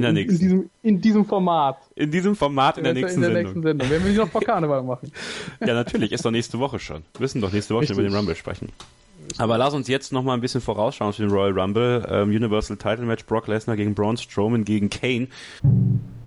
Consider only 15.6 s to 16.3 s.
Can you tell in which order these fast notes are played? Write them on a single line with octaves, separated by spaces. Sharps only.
C#3 A#2 F#3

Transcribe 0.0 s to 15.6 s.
In der nächsten. In, diesem, in diesem Format. In diesem Format in der nächsten in der Sendung. nächsten Sendung. Werden wir die noch vor Karneval machen. Ja, natürlich, ist doch nächste Woche schon. Wir müssen doch nächste Woche schon über Richtig. den Rumble sprechen. Aber lass uns jetzt noch mal ein bisschen vorausschauen für den Royal Rumble. Ähm, Universal Title Match Brock Lesnar gegen Braun Strowman gegen Kane.